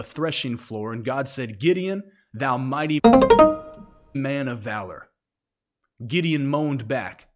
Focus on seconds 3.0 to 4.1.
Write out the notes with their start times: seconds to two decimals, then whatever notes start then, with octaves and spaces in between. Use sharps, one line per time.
3.05 A#3
3.13 C4
3.22 C5
3.30 A#4
3.39 D#4